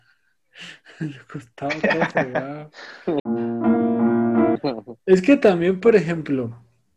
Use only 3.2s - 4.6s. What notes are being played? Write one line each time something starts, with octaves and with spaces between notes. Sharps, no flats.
A#2
A#3 E4
A#2
A#3 E4